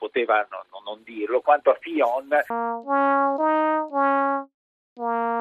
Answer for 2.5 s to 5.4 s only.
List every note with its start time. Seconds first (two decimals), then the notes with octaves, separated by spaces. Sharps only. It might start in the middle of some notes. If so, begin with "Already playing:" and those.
Already playing: A#3
2.86 C#4
3.38 D#4
3.92 C#4
4.99 A#3